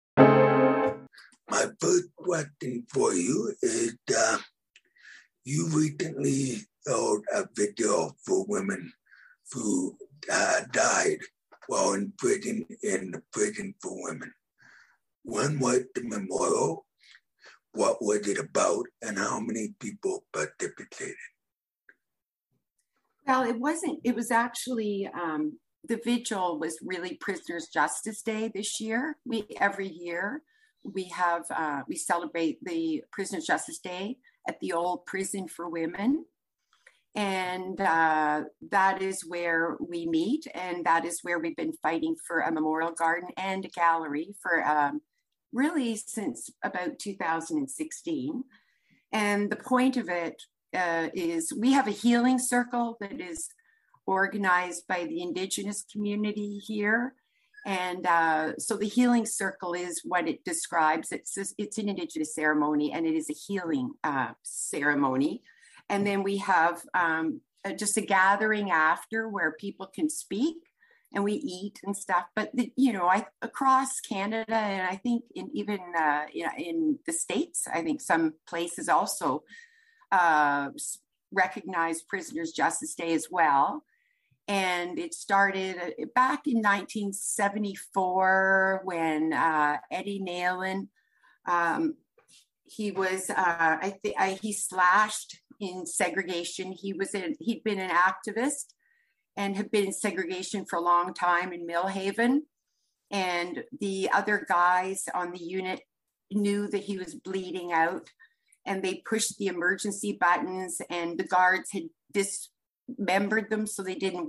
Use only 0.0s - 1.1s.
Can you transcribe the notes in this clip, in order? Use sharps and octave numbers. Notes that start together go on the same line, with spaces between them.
C#3 A3 C4 D#4 G#4 A4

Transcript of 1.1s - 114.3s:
my first question for you is, uh, you recently showed a video for women who uh, died while in prison in the prison for women. When was the memorial? What was it about? And how many people participated? Well, it wasn't, it was actually, um, the vigil was really Prisoners Justice Day this year. We, every year, we have, uh, we celebrate the Prisoners Justice Day at the old prison for women. And uh, that is where we meet, and that is where we've been fighting for a memorial garden and a gallery for um, really since about 2016. And the point of it uh, is we have a healing circle that is organized by the Indigenous community here. And uh, so the healing circle is what it describes. It's it's an Indigenous ceremony, and it is a healing uh, ceremony. And then we have um, just a gathering after where people can speak and we eat and stuff. But the, you know, I across Canada and I think in even uh, in, in the states, I think some places also uh, recognize Prisoners Justice Day as well and it started uh, back in 1974 when uh, Eddie Nalon, um, he was, uh, I think he slashed in segregation. He was in, he'd been an activist and had been in segregation for a long time in Millhaven. And the other guys on the unit knew that he was bleeding out and they pushed the emergency buttons and the guards had dismembered them so they didn't